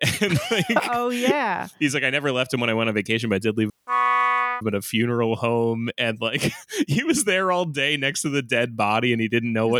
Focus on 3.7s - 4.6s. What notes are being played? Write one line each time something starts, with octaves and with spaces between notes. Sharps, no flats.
B3 C#6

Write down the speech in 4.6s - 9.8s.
him at a funeral home. And like, he was there all day next to the dead body and he didn't know what